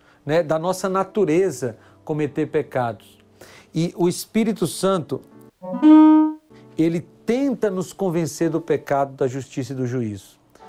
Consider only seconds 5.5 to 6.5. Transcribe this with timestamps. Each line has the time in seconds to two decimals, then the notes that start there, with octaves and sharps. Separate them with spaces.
5.63 F#3
5.73 B3
5.82 D#4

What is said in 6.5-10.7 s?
ele tenta nos convencer do pecado, da justiça e do juízo.